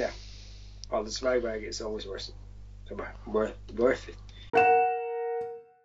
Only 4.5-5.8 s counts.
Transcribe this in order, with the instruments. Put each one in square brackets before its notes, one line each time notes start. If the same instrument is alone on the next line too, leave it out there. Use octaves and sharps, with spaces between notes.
[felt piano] A#4 F#5 E7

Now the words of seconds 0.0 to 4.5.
Well, the swag bag is always worth. Worth, worth it.